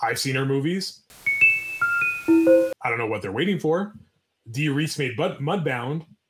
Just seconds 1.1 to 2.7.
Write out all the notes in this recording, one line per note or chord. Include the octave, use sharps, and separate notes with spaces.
C#7
E7
F6
D#7
E4
C5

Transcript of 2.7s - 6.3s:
I don't know what they're waiting for. Dee Rees made Mudbound.